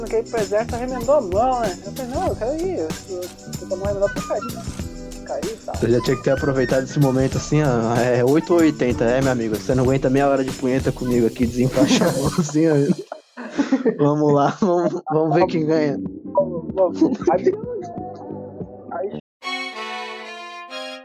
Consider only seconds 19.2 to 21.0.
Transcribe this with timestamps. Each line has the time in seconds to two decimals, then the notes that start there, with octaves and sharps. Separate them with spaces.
19.43 C4 F#4 C#6
19.72 A3 F#4 A4 B4
20.23 F4
20.69 C4 D#5 F6 G#6